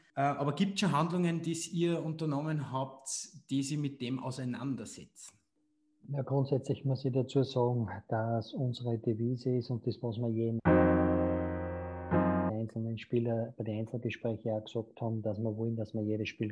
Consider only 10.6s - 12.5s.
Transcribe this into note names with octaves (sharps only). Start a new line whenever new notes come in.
F2 D#3 F#3 C4 D#4
F#2 F3 C4 D#4